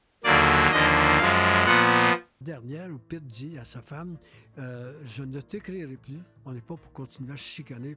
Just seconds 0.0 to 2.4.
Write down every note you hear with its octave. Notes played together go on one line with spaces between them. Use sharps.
D#2 D3 F#3 A#3 D5
D#2 D3 F3 A#3 D#5
F#2 F3 G#3 F5
A#2 F3 B3 F#5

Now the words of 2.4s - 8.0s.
dernière, où Pitt dit à sa femme euh, Je ne t'écrirai plus. On n'est pas pour continuer à chicaner